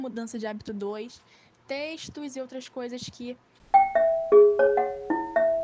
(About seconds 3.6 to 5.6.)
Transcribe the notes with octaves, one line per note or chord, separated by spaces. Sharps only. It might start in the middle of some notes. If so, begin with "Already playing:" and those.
G5
E5
G#4
C#5
F#5
E4
E5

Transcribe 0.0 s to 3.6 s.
Mudança de Hábito 2, textos e outras coisas que